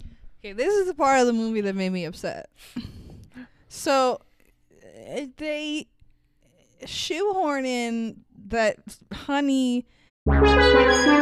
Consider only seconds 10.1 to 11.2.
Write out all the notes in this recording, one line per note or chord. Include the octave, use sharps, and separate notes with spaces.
C#2
G#4
B4
C4
G#6
D4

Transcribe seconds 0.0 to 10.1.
Okay, this is the part of the movie that made me upset. So they shoehorn in that Honey